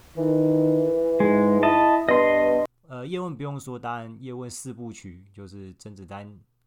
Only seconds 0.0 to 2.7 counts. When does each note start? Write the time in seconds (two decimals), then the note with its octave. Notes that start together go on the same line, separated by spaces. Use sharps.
0.17 D#3 E3
1.20 G#2 G#3
1.63 E4 D#5 A5
2.09 G2 B3 D#5 C6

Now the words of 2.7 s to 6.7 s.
呃，《叶问》不用说，当然《叶问》四部曲就是甄子丹。